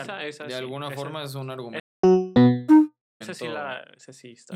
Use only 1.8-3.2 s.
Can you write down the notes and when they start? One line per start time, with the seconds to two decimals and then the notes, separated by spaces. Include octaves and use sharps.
2.03 F#3 F#4
2.36 B2 B3
2.69 D#4